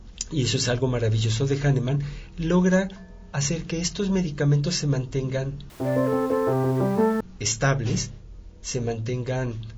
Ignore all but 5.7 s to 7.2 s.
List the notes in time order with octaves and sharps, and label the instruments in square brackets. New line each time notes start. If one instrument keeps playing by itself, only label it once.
[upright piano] C3 [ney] D5
[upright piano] C4
[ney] A4
[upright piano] C4
[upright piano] C4 [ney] A4
[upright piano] C3
[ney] G4
[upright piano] C3
[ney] G4
[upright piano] G3
[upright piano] A3 [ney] A4